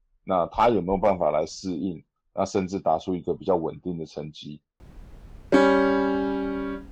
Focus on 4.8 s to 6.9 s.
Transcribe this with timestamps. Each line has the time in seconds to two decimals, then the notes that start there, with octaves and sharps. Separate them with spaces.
5.52 G3 C#4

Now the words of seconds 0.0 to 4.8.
那他有没有办法来适应？那甚至打出一个比较稳定的成绩？